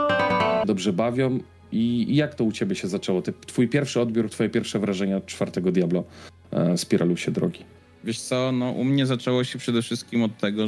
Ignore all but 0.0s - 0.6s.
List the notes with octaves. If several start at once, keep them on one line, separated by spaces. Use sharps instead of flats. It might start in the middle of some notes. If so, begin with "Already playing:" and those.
Already playing: D4
C4
B3
B3
A3